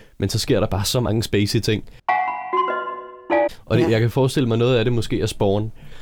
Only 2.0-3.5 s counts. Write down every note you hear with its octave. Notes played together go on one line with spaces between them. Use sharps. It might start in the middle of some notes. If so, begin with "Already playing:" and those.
F5 F#5 G#5 A#5 C#6
B5
F#4 C6
B4 D#5
D#4 E4 A4 D5 F5 G#5